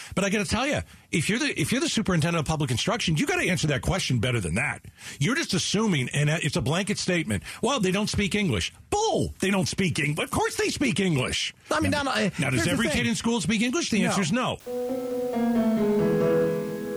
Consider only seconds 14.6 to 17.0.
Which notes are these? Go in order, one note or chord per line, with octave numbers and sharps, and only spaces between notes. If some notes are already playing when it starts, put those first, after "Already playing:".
B3
C4
B3
A#3
A3
G#3
E3
E3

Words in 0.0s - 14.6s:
but I got to tell you, if you're the if you're the superintendent of public instruction, you got to answer that question better than that. You're just assuming, and it's a blanket statement. Well, they don't speak English. Bull. They don't speak English. Of course, they speak English. I mean, now, now here's does every kid in school speak English? The answer is no.